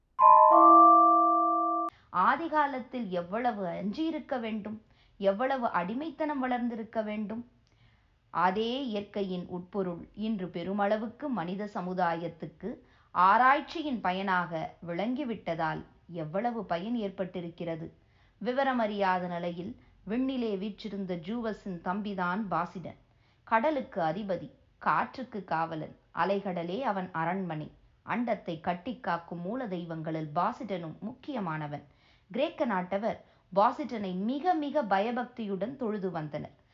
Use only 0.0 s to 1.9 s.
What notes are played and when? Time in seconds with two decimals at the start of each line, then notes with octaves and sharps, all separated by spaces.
0.19 D#5 A5 B5 C6
0.51 E4 E5 F5 C#6 D6